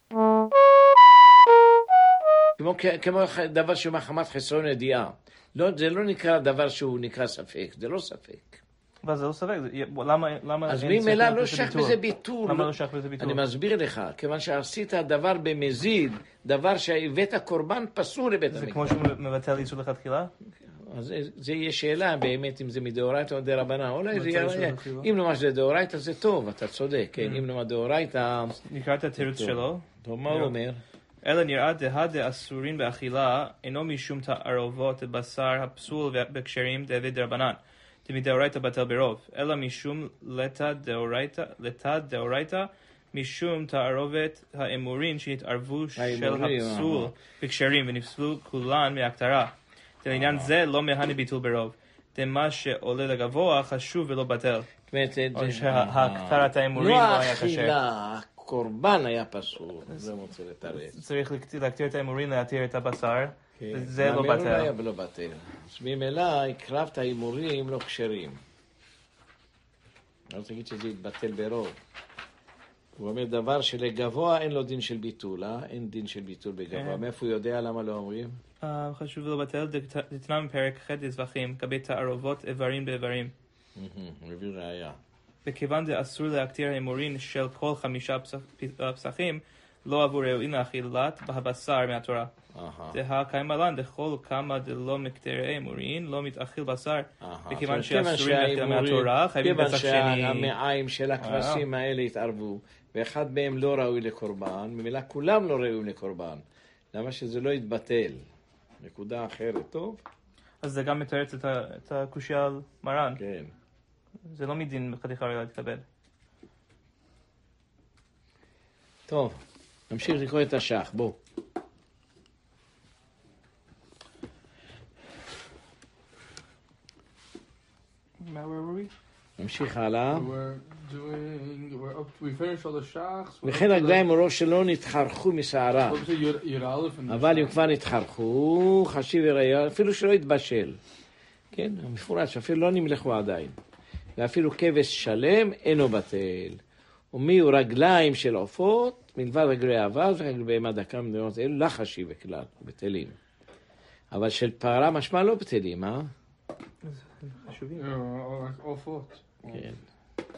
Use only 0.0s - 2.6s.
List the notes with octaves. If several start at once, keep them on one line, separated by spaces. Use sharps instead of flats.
A3
C#5
B5
A#4
F#5
D#5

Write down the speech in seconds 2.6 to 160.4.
כמו, כמו דבר שהוא מחמת חסרון ידיעה. לא, זה לא נקרא דבר שהוא נקרא ספק, זה לא ספק. אבל זה לא ספק, זה- למה למה אז ממילא לא שייך? בזה ביטול. למה לא שייך בזה ביטול? אני מסביר לך, כיוון שעשית דבר במזיד, דבר שהבאת קורבן פסול לבית זה המקדש. כמו שהוא מבטל איסור לכתחילה? אז זה- זה יהיה שאלה באמת אם זה מדאורייתא או דרבנן. אולי זה יהיה? אם נאמר שזה דאורייתא זה טוב, אתה צודק, כן, Mm. אם נאמר דאורייתא, נקרא את התירוץ. שלו. טוב, מה הוא אומר? אלא נראה דהא דאסורין באכילה, אינו משום תערובות בשר הפסול בקשרים דאבי דרבנן. דמדאורייתא בטל ברוב, אלא משום לתא דאורייתא, משום תערובת האמורין שהתערבו של האמורים, הפסול אהה. בקשרים ונפסלו כולן מהכתרה. לעניין זה לא מהני ביטול ברוב. דמה שעולה לגבוה חשוב ולא בטל. זאת אומרת, זה- או שהקטרת ההימורים לא לא היה קשה. הקורבן היה פסול, זה רוצה לתרץ. צריך להקטיר- את ההימורים, להתיר את הבשר, כן. זה לא לא בטל. היה ולא בטל. אז ממילא הקרבת ההימורים לא כשרים. לא תגיד שזה יתבטל ברוב. הוא אומר דבר שלגבוה אין לו דין של ביטול, אה? אין דין של ביטול בגבוה. כן. מאיפה הוא יודע למה לא אומרים? אה, חשוב ולא בטל, דתנן בפרק ח' דזבחים, לגבי תערובות איברים באיברים. הוא וכיוון דאסור להקטיר ההימורים של כל חמישה אה, פסחים, לא עבור ראויים לאכילת הבשר מהתורה. דהה קיימא לן דכל כמה דלא מקטרי הימורים, לא מתאכיל בשר. אומרת, שאסורים להקטיר מהתורה, חייבים כיוון פסח שני. אה. שהמעיים של הכבשים האלה התערבו, ואחד מהם לא ראוי לקורבן, ממילא כולם לא ראויים לקורבן. למה שזה לא יתבטל? נקודה אחרת, טוב? אז זה גם מתרץ את הקושייה על מרן. כן. זה לא מדין חתיכה ראויה להתקבל. טוב, נמשיך לקרוא את השח, בוא. Where were we? נמשיך הלאה. וכן רגליים שלו it, Yud Yud Aleph and אבל אם כבר נתחרחו, חשיב וראייה, אפילו שלא יתבשל. כן, מפורש, אפילו לא נמלכו עדיין. ואפילו כבש שלם אינו בטל. ומי הוא רגליים של עופות, מלבד רגלי אבז ורגלי בהמה דקה ממדינות אלו, לא חשיב בכלל, בטלים. אבל של פרה משמע לא בטלים, אה? חשובים. Like עופות. כן.